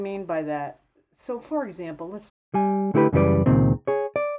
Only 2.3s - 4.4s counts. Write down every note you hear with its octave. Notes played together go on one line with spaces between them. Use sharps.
G3 G#5
D3 A3 E4 G4 B4
F#2 C#3 E3 G3 B4 D5
C#2 A#2 D#3 C4
G#4 C#5
D5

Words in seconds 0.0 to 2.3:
mean by that? So, for example, let's